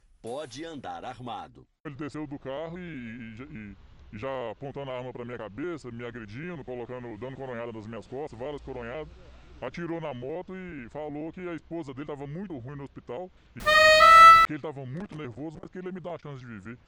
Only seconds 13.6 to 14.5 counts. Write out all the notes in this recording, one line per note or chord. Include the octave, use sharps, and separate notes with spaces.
D#5
E5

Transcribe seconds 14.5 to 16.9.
que ele estava muito nervoso, mas que ele ia me dar a chance de viver.